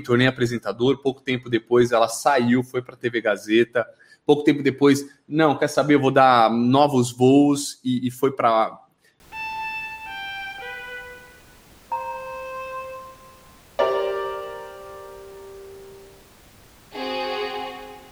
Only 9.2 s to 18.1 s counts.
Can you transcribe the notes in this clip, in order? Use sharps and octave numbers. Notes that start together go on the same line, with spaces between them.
A5
G5
B4
C5 A#5
G4 A#4 C5 D5
C4 F#4 G#4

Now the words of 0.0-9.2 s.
tornei apresentador. Pouco tempo depois, ela saiu, foi para a TV Gazeta. Pouco tempo depois, não, quer saber, eu vou dar novos voos, e, e foi para